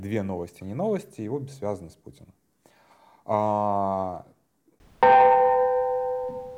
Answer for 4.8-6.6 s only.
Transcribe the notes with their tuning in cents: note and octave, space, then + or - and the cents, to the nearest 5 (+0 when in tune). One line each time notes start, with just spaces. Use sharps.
B4 +35 G5 +0 A#5 -40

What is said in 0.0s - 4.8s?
две новости, не новости, и обе связаны с Путиным. А,